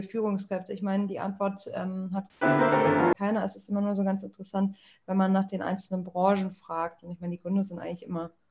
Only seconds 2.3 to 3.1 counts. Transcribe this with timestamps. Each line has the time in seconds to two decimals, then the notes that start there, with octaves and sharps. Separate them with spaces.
2.41 D3 B3 C4 E4 G4 B4
2.59 A#3 C5 E5
2.71 A3 C4 A4 A#4
2.85 G2 E3 C#4
2.98 F3 B3 D#4 F4 F#4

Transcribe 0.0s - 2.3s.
Führungskräfte? Ich meine, die Antwort ähm, hat